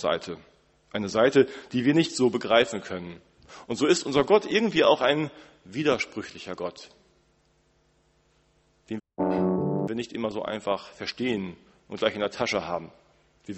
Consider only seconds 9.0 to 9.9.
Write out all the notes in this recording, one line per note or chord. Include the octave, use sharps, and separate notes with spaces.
F#2 D4
F#3
G2 D3